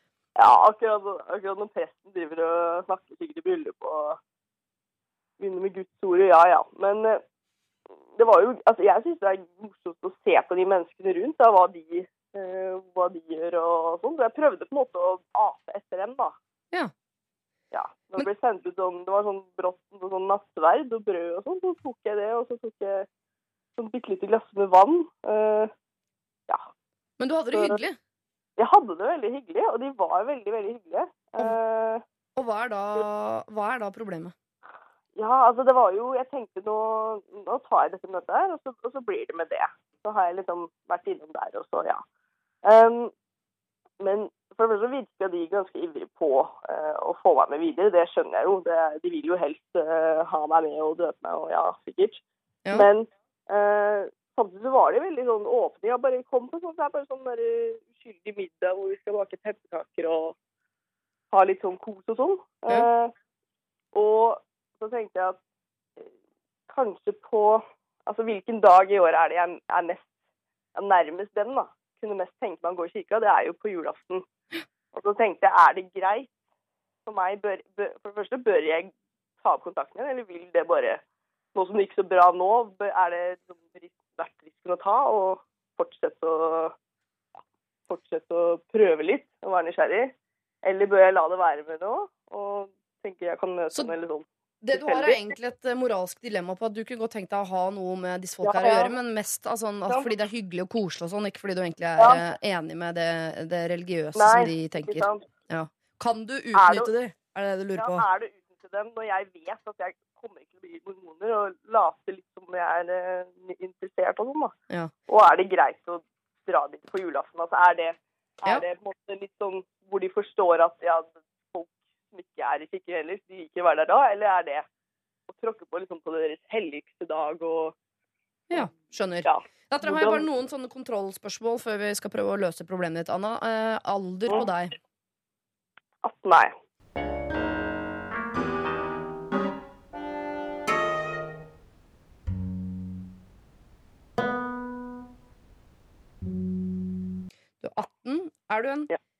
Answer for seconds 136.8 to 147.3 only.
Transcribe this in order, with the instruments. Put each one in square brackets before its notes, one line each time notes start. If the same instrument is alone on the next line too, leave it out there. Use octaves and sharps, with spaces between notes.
[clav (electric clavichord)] C#2 C#5 F#5 [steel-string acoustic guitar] D4
[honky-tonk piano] F#1 G6 [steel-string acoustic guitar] D#4
[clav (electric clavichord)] A3 A#3 E4
[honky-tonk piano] E2 B3 D6 [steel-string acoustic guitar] E3 C4 G4
[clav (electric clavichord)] D#3 D#5 A5
[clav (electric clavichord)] D#3 G#3 [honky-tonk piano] G3 C#4
[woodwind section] F3 G3 D4
[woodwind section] C#2 A2 D#3 [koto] F4 A4 C#5 [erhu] D#5
[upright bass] F#2
[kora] B3
[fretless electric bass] F#2 F#3